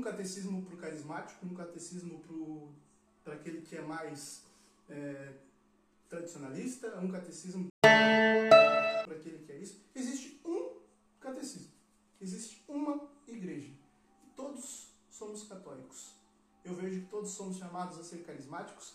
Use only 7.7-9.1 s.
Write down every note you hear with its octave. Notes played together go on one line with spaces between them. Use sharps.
A3
E5